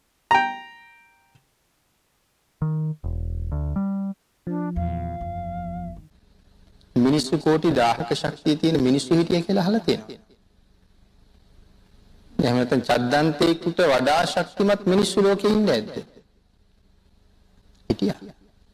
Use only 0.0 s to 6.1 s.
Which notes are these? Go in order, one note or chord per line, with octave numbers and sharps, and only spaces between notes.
G5 A#5
D#3
E1
D2
G3
F3 D4
D#1 E2 F5
F#1 E2
D#3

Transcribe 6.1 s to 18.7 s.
මිනිස්සු කෝටි දාහක ශක්ෂී තියෙන මිනිස්සු හිටිය කියලා හල තියෙන. එහමතන් චද්දන්තයකුට වඩා ශක්තිමත් මිනිස්සු ලෝක ඉන්න ඇද. හිටිය